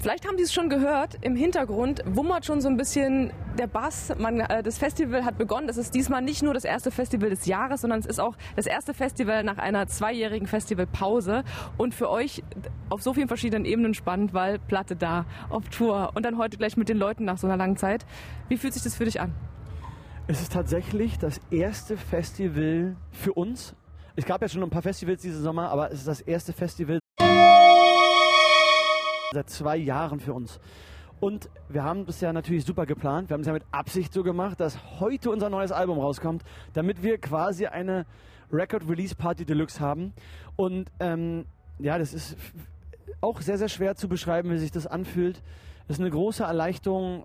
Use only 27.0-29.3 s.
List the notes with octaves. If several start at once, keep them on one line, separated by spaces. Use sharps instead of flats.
F4 D#5 C#6